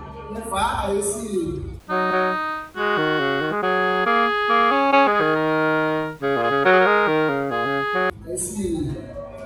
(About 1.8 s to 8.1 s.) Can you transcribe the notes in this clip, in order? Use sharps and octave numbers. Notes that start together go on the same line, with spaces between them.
F#3 D#4
F#3
G#3 F#4
D#3
C#3
D#3
G#3
F#3 G#4
A#3 G#4
A#3
C#4
C#4 G#4
G#3
G#4
D#3
A#4
C#3 G#4
A#2
G#4
C#3
F#3 A#4
G#4
A#4
G#3
D#3
C#3
A#2 G#4
C#3
F#3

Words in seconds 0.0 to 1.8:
levar a esse,